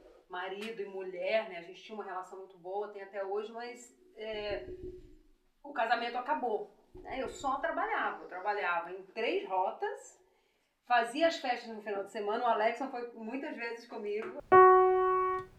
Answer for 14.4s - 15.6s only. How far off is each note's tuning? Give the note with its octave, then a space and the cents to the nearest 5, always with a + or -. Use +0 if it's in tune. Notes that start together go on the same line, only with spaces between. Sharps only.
F#4 +5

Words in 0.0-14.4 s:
marido e mulher, né? A gente tinha uma relação muito boa, tem até hoje, mas é, o casamento acabou. Né? Eu só trabalhava, eu trabalhava em três rotas, fazia as festas no final de semana, o Alexson foi muitas vezes comigo.